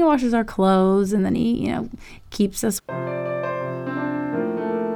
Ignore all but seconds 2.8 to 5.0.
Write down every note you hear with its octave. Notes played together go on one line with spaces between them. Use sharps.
C3 F3 C5
D5
D5
C5
C3 F3
C4
D4
A2 F3 A#3
A3
A#3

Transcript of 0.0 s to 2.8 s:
He washes our clothes and then He, you know, keeps us